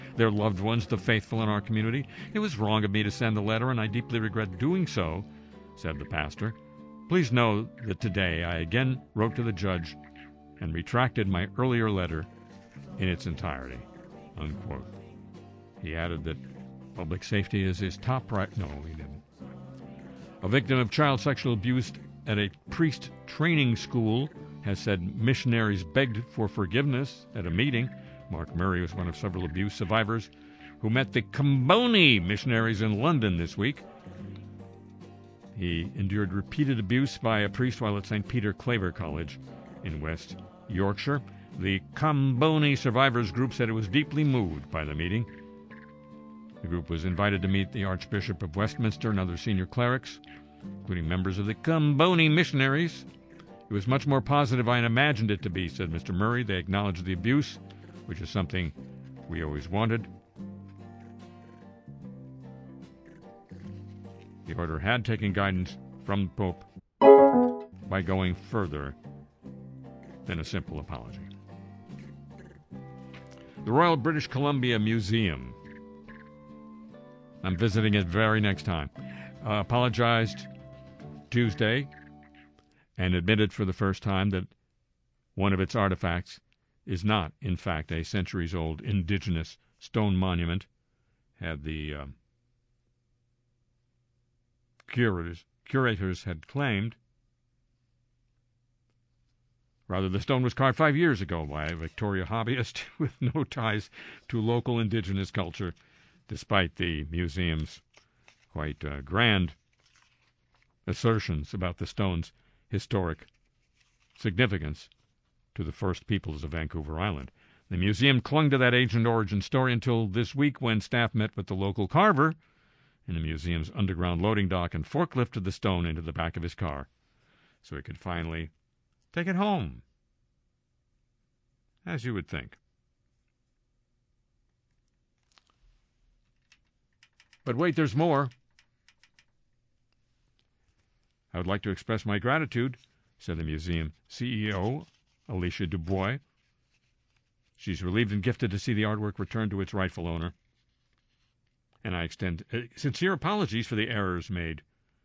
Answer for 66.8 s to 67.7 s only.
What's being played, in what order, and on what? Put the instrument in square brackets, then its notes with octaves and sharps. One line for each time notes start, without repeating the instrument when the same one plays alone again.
[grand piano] C#4 [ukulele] G#4 E5 G#5 B5
[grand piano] C#4
B3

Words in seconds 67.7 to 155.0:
by going further than a simple apology. The Royal British Columbia Museum. I'm visiting it very next time. Uh, apologized Tuesday and admitted for the first time that one of its artifacts is not, in fact, a centuries old indigenous stone monument. Had the um, curators, curators had claimed. Rather, the stone was carved five years ago by a Victoria hobbyist with no ties to local indigenous culture, despite the museum's quite uh, grand assertions about the stone's historic significance to the first peoples of Vancouver Island. The museum clung to that ancient origin story until this week when staff met with the local carver in the museum's underground loading dock and forklifted the stone into the back of his car so he could finally take it home. As you would think. But wait, there's more. I would like to express my gratitude, said the museum CEO, Alicia Dubois. She's relieved and gifted to see the artwork returned to its rightful owner. And I extend uh, sincere apologies for the errors made